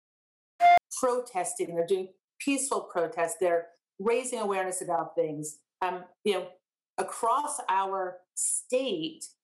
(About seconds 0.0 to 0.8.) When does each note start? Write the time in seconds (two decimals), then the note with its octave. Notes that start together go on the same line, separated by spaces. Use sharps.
0.61 F5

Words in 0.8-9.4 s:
protesting. They're doing peaceful protests. They're raising awareness about things. Um, you know, across our state,